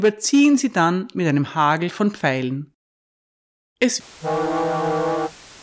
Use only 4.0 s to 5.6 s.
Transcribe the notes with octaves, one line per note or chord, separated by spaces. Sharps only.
D#3 E3